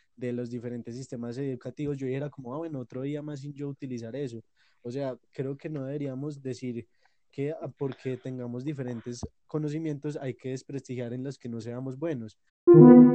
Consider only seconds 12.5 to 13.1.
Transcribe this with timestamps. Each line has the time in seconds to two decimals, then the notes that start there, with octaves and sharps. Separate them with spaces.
12.67 F4
12.74 D#3
12.80 B3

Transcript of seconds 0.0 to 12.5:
de los diferentes sistemas educativos, yo dijera como, ah, bueno, otro día más sin yo utilizar eso. O sea, creo que no deberíamos decir que porque tengamos diferentes conocimientos hay que desprestigiar en los que no seamos buenos.